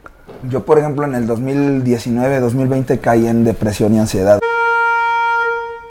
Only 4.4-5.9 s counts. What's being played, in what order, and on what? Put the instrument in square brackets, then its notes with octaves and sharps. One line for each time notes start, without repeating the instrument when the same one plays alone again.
[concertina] A#4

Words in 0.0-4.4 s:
Yo, por ejemplo, en el 2019, 2020 caí en depresión y ansiedad.